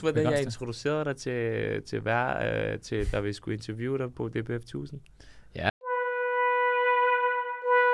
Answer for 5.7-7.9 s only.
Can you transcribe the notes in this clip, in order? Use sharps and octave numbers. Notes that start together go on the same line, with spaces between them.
B4
B4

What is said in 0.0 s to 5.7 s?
hvordan jeg introducerede dig til, til, hver, øh, til, da vi skulle interviewe dig på DBF 1000? Ja,